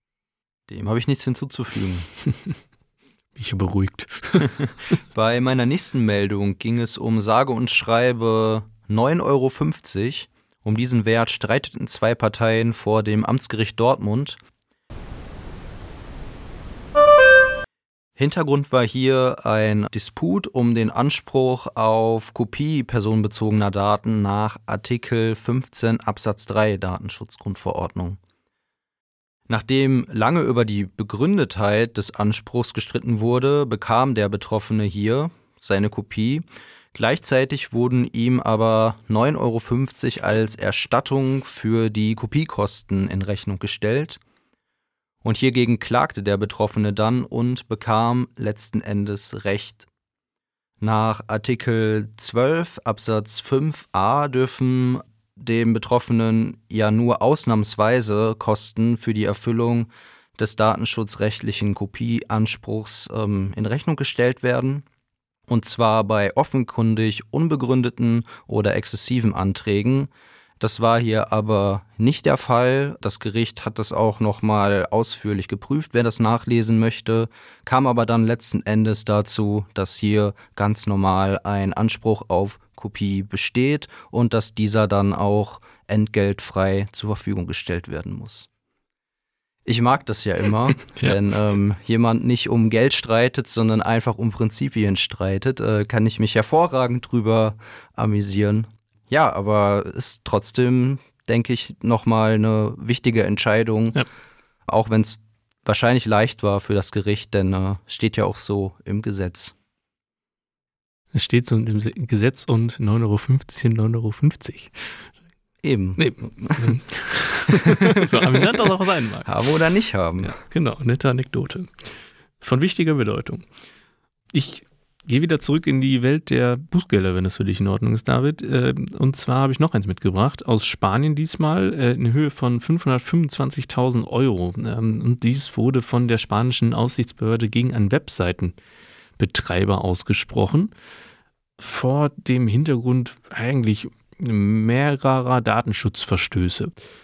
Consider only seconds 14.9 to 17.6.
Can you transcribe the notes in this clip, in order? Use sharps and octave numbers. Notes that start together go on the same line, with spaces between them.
D5
D5
C5